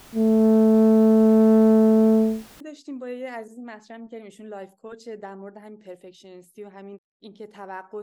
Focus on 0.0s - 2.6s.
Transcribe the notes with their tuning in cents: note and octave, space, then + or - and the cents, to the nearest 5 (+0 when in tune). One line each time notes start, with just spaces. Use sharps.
A3 +0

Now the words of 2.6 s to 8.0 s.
داشتیم با یه عزیزی مطرح می‌کردیم ایشون life coach در مورد همین perfectionist ی و همین اینکه توقع